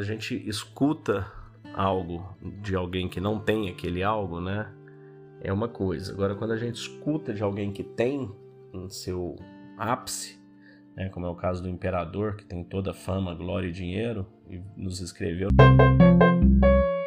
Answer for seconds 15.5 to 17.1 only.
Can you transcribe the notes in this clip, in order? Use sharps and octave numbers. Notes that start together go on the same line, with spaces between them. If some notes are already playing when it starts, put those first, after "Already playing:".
Already playing: C2
C3 C5
C5
F3 C#5
C5
C2
C#5